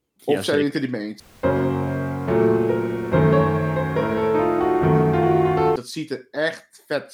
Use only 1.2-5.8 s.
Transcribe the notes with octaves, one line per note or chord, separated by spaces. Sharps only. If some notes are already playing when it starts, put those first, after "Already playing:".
F#2 C#3 F#3 A#3 C5
A#2 F#3 A3
A#4
F#2 D#3 A3 C5
C#5
C5
A2 A3 A#4
A4
D#4
F4
F#4
F#2 D#3 A3
F4
F#4
F4
A4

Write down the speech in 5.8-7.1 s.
Dat ziet er echt vet.